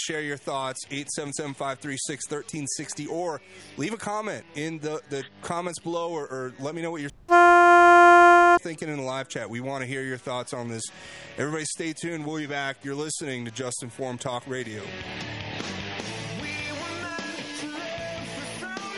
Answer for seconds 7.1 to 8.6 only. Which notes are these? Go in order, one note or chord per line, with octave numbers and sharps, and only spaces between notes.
F4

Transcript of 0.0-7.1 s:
Share your thoughts, 877-536-1360, or leave a comment in the, the comments below or, or let me know what you're